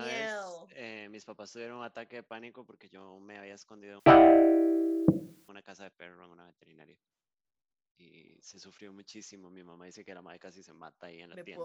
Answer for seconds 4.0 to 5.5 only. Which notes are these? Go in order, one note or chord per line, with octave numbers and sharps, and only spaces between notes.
E4 G4 D5 D#5 F5 F#5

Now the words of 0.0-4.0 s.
vez, eh, mis papás tuvieron un ataque de pánico porque yo me había escondido en